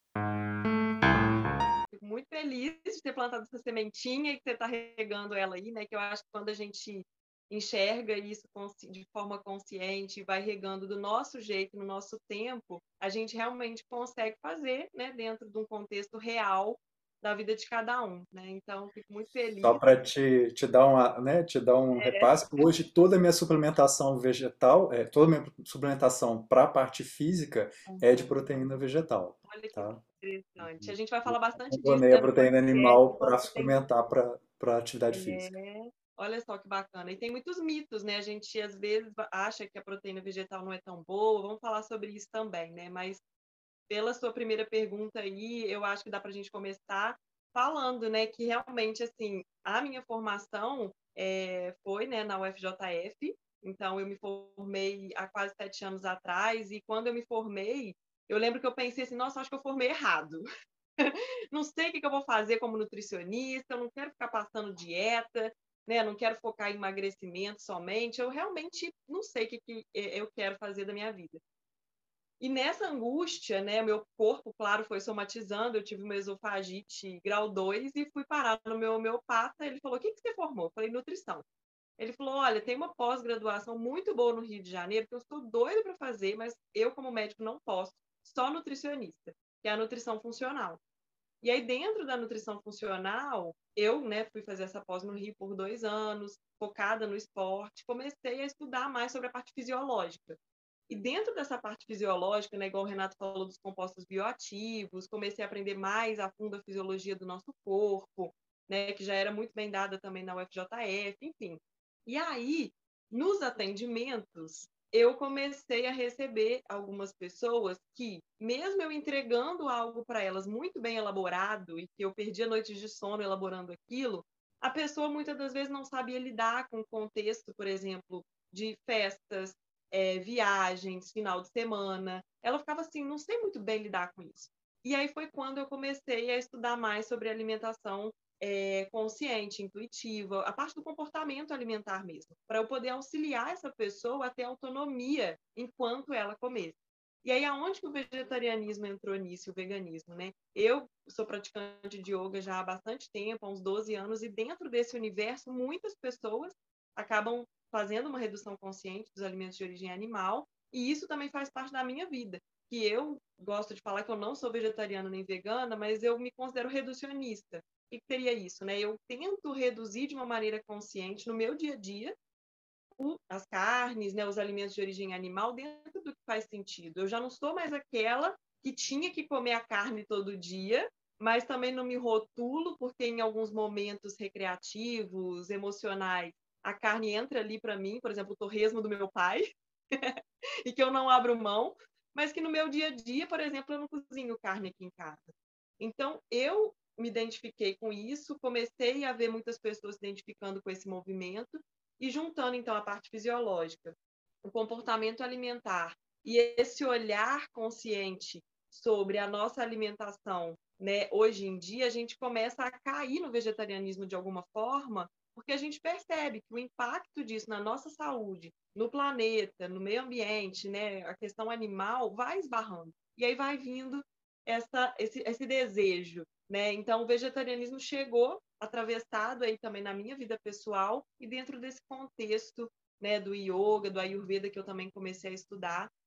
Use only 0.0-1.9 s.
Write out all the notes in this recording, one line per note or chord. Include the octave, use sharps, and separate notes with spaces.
G#2
A3
C2
A2
C#2
A#5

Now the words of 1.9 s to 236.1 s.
Fico muito feliz de ter plantado essa sementinha e que você está regando ela aí, né? Que eu acho que quando a gente enxerga isso de forma consciente, vai regando do nosso jeito, no nosso tempo, a gente realmente consegue fazer, né, dentro de um contexto real da vida de cada um, né? Então, fico muito feliz. Só para te, te dar uma, né, te dar um é. repasse, hoje toda a minha suplementação vegetal, é, toda a minha suplementação para a parte física uhum. é de proteína vegetal. Olha que tá? interessante. A gente vai falar bastante disso. Eu a proteína animal para suplementar para atividade é. física. Olha só que bacana. E tem muitos mitos, né? A gente às vezes acha que a proteína vegetal não é tão boa. Vamos falar sobre isso também, né? Mas pela sua primeira pergunta aí, eu acho que dá para a gente começar falando, né, que realmente assim a minha formação é, foi, né, na UFJF. Então eu me formei há quase sete anos atrás e quando eu me formei, eu lembro que eu pensei assim, nossa, acho que eu formei errado. não sei o que eu vou fazer como nutricionista, eu não quero ficar passando dieta, né? Não quero focar em emagrecimento somente. Eu realmente não sei o que, que é, eu quero fazer da minha vida. E nessa angústia, né, meu corpo, claro, foi somatizando, eu tive uma esofagite grau 2 e fui parar no meu homeopata, ele falou, o que, que você formou? Eu falei, nutrição. Ele falou, olha, tem uma pós-graduação muito boa no Rio de Janeiro, que eu estou doido para fazer, mas eu, como médico, não posso, só nutricionista, que é a nutrição funcional. E aí, dentro da nutrição funcional, eu né, fui fazer essa pós no Rio por dois anos, focada no esporte, comecei a estudar mais sobre a parte fisiológica. E dentro dessa parte fisiológica, né, igual o Renato falou dos compostos bioativos, comecei a aprender mais a fundo a fisiologia do nosso corpo, né, que já era muito bem dada também na UFJF, enfim. E aí, nos atendimentos, eu comecei a receber algumas pessoas que, mesmo eu entregando algo para elas muito bem elaborado e que eu perdia noites de sono elaborando aquilo, a pessoa muitas das vezes não sabia lidar com o contexto, por exemplo, de festas, é, viagens, final de semana. Ela ficava assim, não sei muito bem lidar com isso. E aí foi quando eu comecei a estudar mais sobre alimentação é, consciente, intuitiva, a parte do comportamento alimentar mesmo, para eu poder auxiliar essa pessoa a ter autonomia enquanto ela comesse. E aí, aonde que o vegetarianismo entrou nisso, o veganismo, né? Eu sou praticante de yoga já há bastante tempo, há uns 12 anos, e dentro desse universo, muitas pessoas acabam fazendo uma redução consciente dos alimentos de origem animal, e isso também faz parte da minha vida. Que eu gosto de falar que eu não sou vegetariana nem vegana, mas eu me considero reducionista. Que seria isso, né? Eu tento reduzir de uma maneira consciente no meu dia a dia as carnes, né, os alimentos de origem animal dentro do que faz sentido. Eu já não sou mais aquela que tinha que comer a carne todo dia, mas também não me rotulo, porque em alguns momentos recreativos, emocionais, a carne entra ali para mim, por exemplo, o torresmo do meu pai, e que eu não abro mão, mas que no meu dia a dia, por exemplo, eu não cozinho carne aqui em casa. Então, eu me identifiquei com isso, comecei a ver muitas pessoas se identificando com esse movimento, e juntando, então, a parte fisiológica, o comportamento alimentar e esse olhar consciente sobre a nossa alimentação, né, hoje em dia, a gente começa a cair no vegetarianismo de alguma forma, porque a gente percebe que o impacto disso na nossa saúde, no planeta, no meio ambiente, né, a questão animal, vai esbarrando. E aí vai vindo essa, esse, esse desejo. Né? Então, o vegetarianismo chegou atravessado aí também na minha vida pessoal e dentro desse contexto né, do yoga, do ayurveda que eu também comecei a estudar.